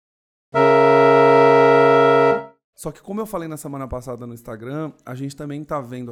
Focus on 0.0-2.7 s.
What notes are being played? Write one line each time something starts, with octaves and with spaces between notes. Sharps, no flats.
C#3 A#4 E5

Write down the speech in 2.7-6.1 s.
Só que como eu falei na semana passada no Instagram, a gente também tá vendo